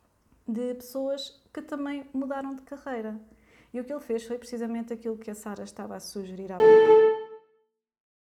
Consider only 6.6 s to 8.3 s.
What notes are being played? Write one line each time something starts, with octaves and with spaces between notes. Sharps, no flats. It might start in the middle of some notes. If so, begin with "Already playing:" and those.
Already playing: A4